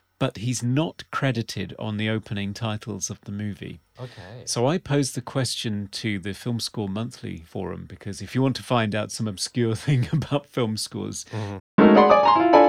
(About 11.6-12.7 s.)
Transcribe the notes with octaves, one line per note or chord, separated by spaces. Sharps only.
G#3 A3 C#4 D#4 F#4 A#4
G#4 D5 F#5 B5 C6
D5 G#5 D6 D#6
G#5 A#5 C6
E4 F4
D4 F4 A4 D5 G#5 B5